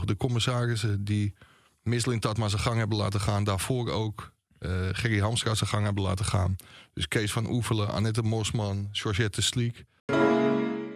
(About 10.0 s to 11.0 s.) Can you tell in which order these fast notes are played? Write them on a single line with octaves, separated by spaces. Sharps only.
C#3 E4 A#3 G#3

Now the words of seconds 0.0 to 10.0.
De commissarissen die Mislintat maar zijn gang hebben laten gaan... daarvoor ook eh Gerry Hamstra zijn gang hebben laten gaan. Dus Kees van Oevelen, Annette Mosman, Georgette Sliek...